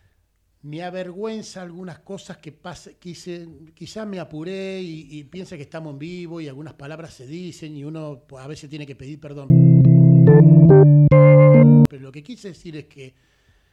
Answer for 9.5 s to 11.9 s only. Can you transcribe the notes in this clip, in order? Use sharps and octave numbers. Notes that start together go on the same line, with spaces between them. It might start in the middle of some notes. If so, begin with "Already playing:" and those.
Already playing: C3 E3
E3
D3 A4
D3 G4
D3 C5
A#3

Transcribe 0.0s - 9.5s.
me avergüenza algunas cosas que pase, quise, quizás me apuré y, y piensa que estamos en vivo y algunas palabras se dicen y uno a veces tiene que pedir perdón,